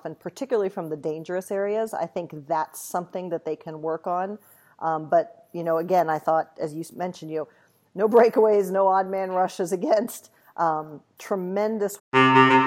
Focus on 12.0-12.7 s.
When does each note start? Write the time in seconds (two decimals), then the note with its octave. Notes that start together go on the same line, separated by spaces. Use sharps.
12.14 C3
12.35 C3
12.50 C3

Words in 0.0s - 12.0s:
and particularly from the dangerous areas. I think that's something that they can work on. Um, but you know, again, I thought, as you mentioned, you know, no breakaways, no odd man rushes against. Um, tremendous